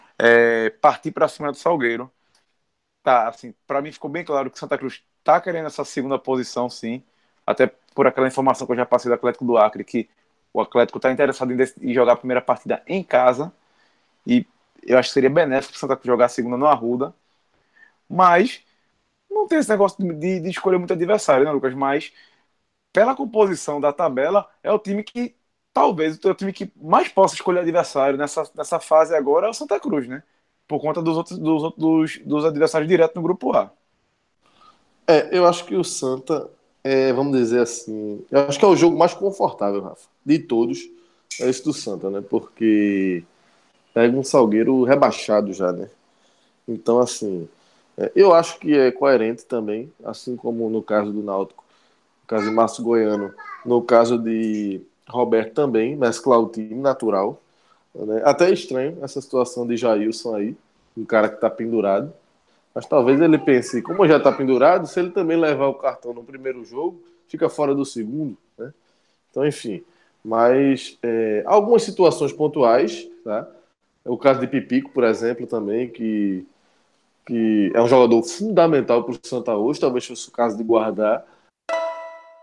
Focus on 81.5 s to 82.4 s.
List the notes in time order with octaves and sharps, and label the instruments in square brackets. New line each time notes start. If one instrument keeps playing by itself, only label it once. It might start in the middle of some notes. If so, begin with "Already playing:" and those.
[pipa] E5 B5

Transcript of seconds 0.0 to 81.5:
é, partir para cima do Salgueiro. Tá, assim, para mim ficou bem claro que Santa Cruz tá querendo essa segunda posição, sim. Até por aquela informação que eu já passei do Atlético do Acre, que o Atlético está interessado em, jogar a primeira partida em casa. E eu acho que seria benéfico Santa Cruz jogar a segunda no Arruda. Mas não tem esse negócio de, de escolher muito adversário, né, Lucas? Mas pela composição da tabela, é o time que talvez o time que mais possa escolher adversário nessa, nessa fase agora é o Santa Cruz, né? Por conta dos outros dos, dos, dos adversários diretos no grupo A. É, eu acho que o Santa, é, vamos dizer assim, eu acho que é o jogo mais confortável, Rafa, de todos, é esse do Santa, né? Porque pega um Salgueiro rebaixado já, né? Então, assim, é, eu acho que é coerente também, assim como no caso do Náutico, no caso de Márcio Goiano, no caso de Roberto também, mesclar o time natural. Né? Até é estranho essa situação de Jailson aí, um cara que está pendurado. Mas talvez ele pense, como já está pendurado, se ele também levar o cartão no primeiro jogo, fica fora do segundo. Né? Então, enfim. Mas é, algumas situações pontuais, tá? O caso de Pipico, por exemplo, também, que, que é um jogador fundamental para o Santa hoje, talvez fosse o caso de guardar